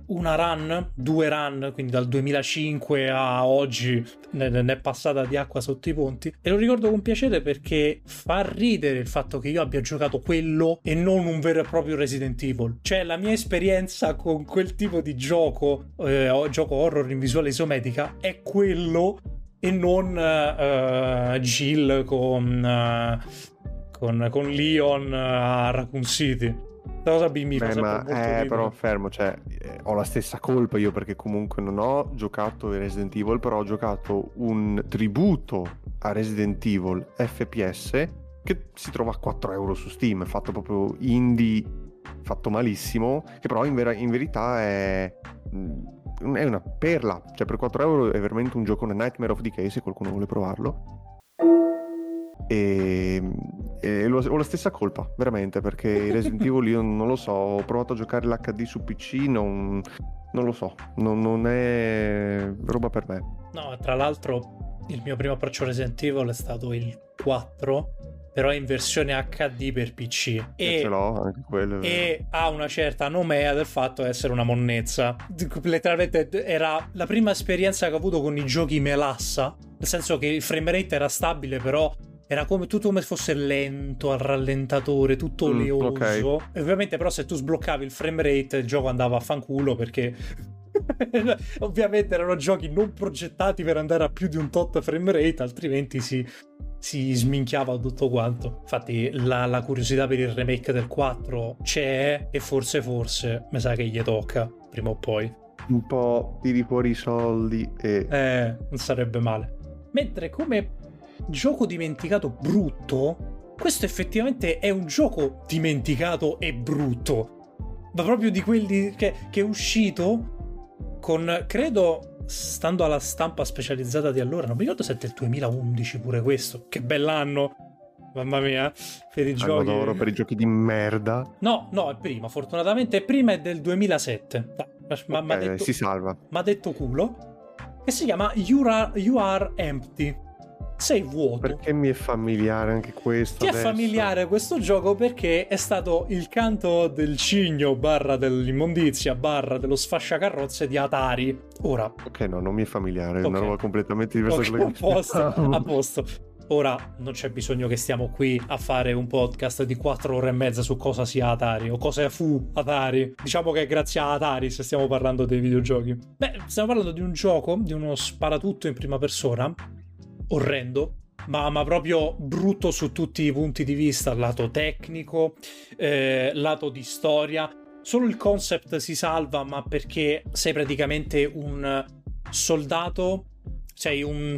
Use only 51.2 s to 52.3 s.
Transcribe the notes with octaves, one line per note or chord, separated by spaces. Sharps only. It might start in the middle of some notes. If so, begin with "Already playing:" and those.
E4 B4 E5